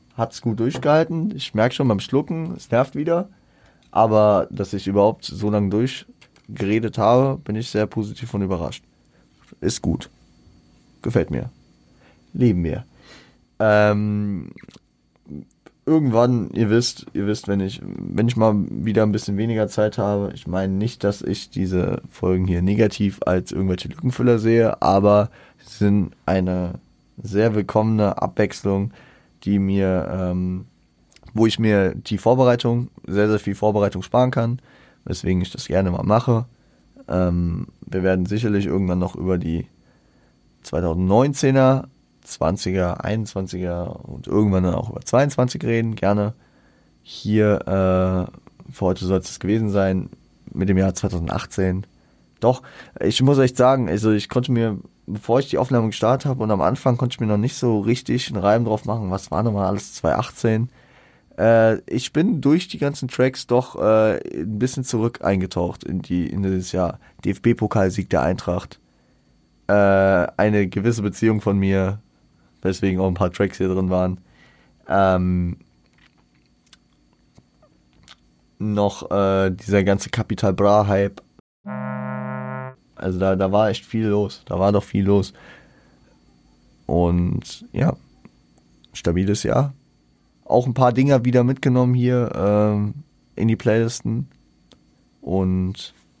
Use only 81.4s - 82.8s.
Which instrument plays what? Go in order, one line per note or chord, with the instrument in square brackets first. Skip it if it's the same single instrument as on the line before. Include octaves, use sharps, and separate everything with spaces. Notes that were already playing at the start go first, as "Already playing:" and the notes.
[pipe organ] C3 [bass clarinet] G#3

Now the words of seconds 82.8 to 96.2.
Also da, da war echt viel los. Da war doch viel los. Und ja, stabiles Jahr. Auch ein paar Dinger wieder mitgenommen hier ähm, in die Playlisten. Und